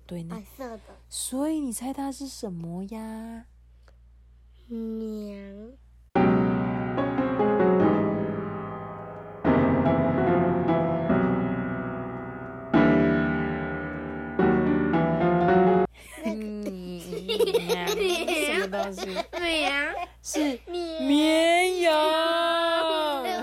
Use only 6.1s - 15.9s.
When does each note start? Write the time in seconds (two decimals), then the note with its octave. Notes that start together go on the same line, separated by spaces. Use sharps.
6.15 C#2 B2 F#3 G4 G5
6.97 C#4 C#5
7.18 C4 C5
7.39 G#3 G#4
7.59 F#3 F#4
7.80 A1 G#2 E3 G3 D#4
9.44 F#1 E2 C3 D#3 D#4
9.85 E3 E4
10.18 F#4
10.26 F3 F4
10.68 E3 E4
11.09 C2 B2 F#3
12.74 D#2 D3 E3 G3 E4
14.39 D#2 D#3 F#3 G3 F#4
14.66 D4
14.93 E3 E4
15.20 F3 F4
15.41 F4
15.48 F#3 F#4
15.67 G#4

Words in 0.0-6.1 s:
对，白色的。所以你猜它是什么呀？娘。